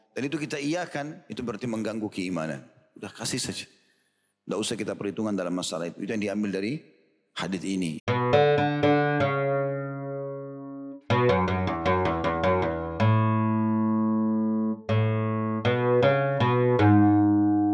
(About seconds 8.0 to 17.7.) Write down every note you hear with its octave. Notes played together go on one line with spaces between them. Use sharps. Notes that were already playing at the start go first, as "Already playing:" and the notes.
B2
D3
D3
D3
C#3
B2
F#2
F#2
E2
F#2
E2
E2
F#2
E2
A2
A2
B2
C#3
B2
G#2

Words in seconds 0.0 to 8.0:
dan itu kita iakan, itu berarti mengganggu keimanan. Udah kasih saja. Tidak usah kita perhitungan dalam masalah itu. Itu yang diambil dari hadis ini.